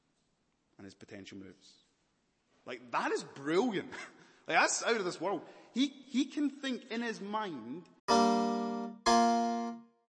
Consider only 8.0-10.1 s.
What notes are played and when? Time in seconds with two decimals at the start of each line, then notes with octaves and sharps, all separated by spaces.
8.09 G3 A#3 D4
9.06 A#3 F4 G#5 C6